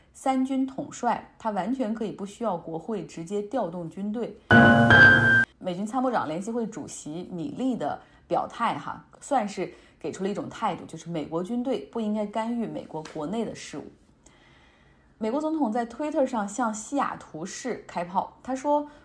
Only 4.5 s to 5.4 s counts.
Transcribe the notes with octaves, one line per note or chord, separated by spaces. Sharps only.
A#2 F#6
G6